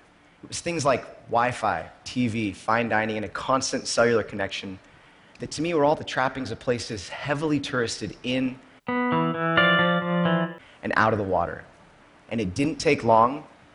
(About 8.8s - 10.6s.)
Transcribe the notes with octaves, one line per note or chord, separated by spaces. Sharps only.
B3
E3
E3
F3 D5 F5
F3
F3
E3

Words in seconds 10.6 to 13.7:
and out of the water. And it didn't take long